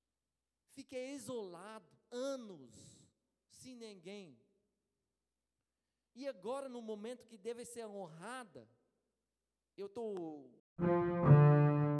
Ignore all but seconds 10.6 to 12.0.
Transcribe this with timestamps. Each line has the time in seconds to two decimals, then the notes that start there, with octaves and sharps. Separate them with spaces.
10.81 F3
11.25 D3